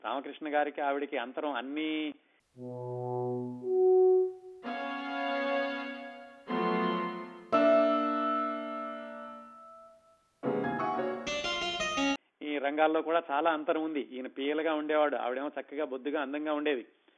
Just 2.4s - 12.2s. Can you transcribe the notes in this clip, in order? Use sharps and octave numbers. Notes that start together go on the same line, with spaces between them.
B2
F#4
B3 C#4 C#5 F5
F3 F#3 A3 B3 C6
A#3 D4 E5
C3 E3 G#3 A#3 B3 C#4
D#2 F5 G#5 G#6
E5 F#5 G#5 C#6 D#6 E6
A#3 D4 F#4 C#5
D4
F4
F4
D#5
C#4